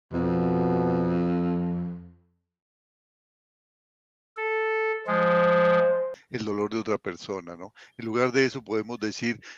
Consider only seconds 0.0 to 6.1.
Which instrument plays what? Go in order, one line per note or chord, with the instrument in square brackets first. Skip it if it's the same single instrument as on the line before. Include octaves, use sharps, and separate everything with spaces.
[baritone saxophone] F2 [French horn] B2
[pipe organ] A4
[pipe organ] F3 G#3 [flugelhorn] C5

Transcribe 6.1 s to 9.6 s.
el dolor de otra persona, ¿no? En lugar de eso podemos decir,